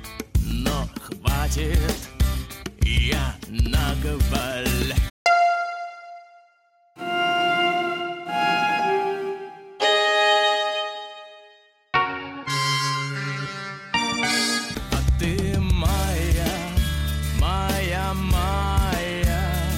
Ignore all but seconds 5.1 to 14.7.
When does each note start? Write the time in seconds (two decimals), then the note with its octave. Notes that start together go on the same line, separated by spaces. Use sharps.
5.26 F5
7.01 F4 F5
8.29 F5 G#5
8.82 G4
9.80 G#4 D#5
11.94 C#4 F#4 A#4
12.47 C#3 G4 C#5 C6 F6
13.14 G3
13.94 A#3 D4 A#5 D6
14.23 G#4 F#5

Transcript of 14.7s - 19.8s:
А ты моя, моя, моя